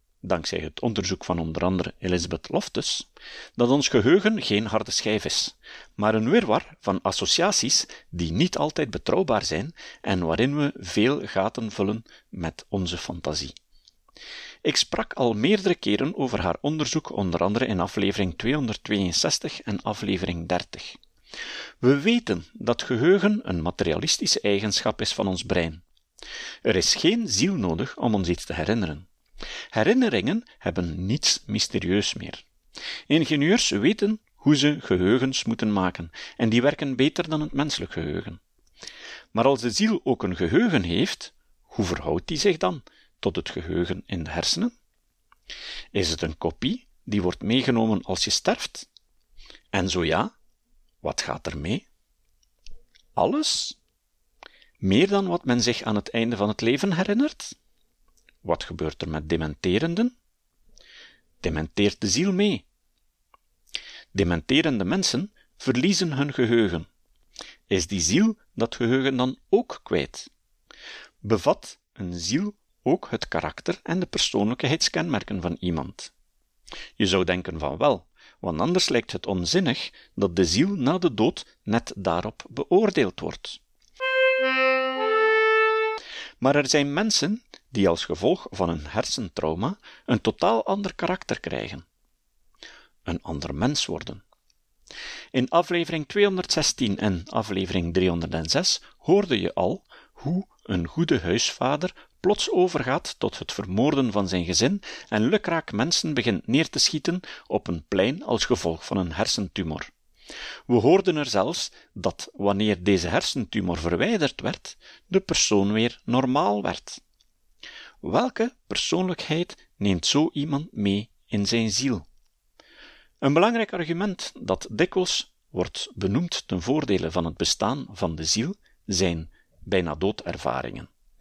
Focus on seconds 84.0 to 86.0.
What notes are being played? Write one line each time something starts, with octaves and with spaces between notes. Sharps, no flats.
C5
C4
A4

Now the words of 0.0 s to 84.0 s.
dankzij het onderzoek van onder andere Elizabeth Loftus, dat ons geheugen geen harde schijf is, maar een wirwar van associaties die niet altijd betrouwbaar zijn en waarin we veel gaten vullen met onze fantasie. Ik sprak al meerdere keren over haar onderzoek, onder andere in aflevering 262 en aflevering 30. We weten dat geheugen een materialistische eigenschap is van ons brein. Er is geen ziel nodig om ons iets te herinneren. Herinneringen hebben niets mysterieus meer. Ingenieurs weten hoe ze geheugens moeten maken, en die werken beter dan het menselijk geheugen. Maar als de ziel ook een geheugen heeft, hoe verhoudt die zich dan tot het geheugen in de hersenen? Is het een kopie die wordt meegenomen als je sterft? En zo ja, wat gaat er mee? Alles? Meer dan wat men zich aan het einde van het leven herinnert? Wat gebeurt er met dementerenden? Dementeert de ziel mee? Dementerende mensen verliezen hun geheugen. Is die ziel dat geheugen dan ook kwijt? Bevat een ziel ook het karakter en de persoonlijkheidskenmerken van iemand? Je zou denken van wel, want anders lijkt het onzinnig dat de ziel na de dood net daarop beoordeeld wordt.